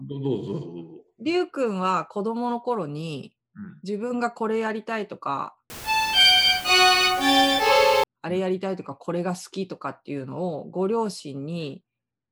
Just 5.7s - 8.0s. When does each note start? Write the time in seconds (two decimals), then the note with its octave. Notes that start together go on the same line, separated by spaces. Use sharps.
5.86 A5
6.15 F#5 G6 D7
6.67 F#4 F#5 D#6 F#6
7.20 C#4 G5 A6
7.62 G#4 A4 C5 C#5